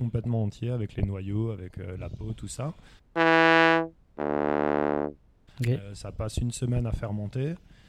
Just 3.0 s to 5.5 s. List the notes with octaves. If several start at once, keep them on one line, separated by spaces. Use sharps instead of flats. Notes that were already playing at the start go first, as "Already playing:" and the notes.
E3
D2